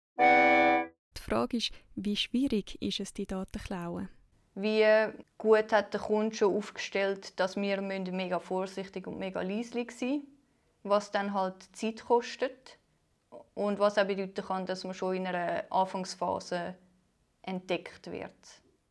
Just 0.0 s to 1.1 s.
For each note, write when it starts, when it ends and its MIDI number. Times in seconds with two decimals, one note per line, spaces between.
0.19 0.80 40
0.19 0.80 59
0.19 0.80 60
0.19 0.80 64
0.19 0.80 74
0.19 0.80 78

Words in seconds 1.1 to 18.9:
Die Frage ist, wie schwierig ist es, die Daten zu klauen? Wie gut hat der Kunde schon aufgestellt, dass wir mega vorsichtig und mega leislich sein müssen, was dann halt Zeit kostet und was auch bedeuten kann, dass man schon in einer Anfangsphase entdeckt wird.